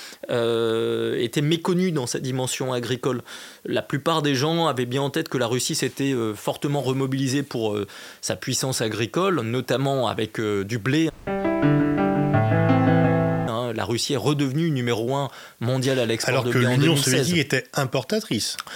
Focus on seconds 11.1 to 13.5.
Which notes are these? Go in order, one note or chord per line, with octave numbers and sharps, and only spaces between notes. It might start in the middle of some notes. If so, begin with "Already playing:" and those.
G3
E4
D3
D3
G3
D3
A2
E3
C4
E3
E3